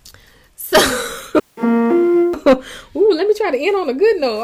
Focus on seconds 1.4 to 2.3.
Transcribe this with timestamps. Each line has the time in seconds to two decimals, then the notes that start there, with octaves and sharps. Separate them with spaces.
1.59 A#3
1.91 F4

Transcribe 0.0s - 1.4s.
So,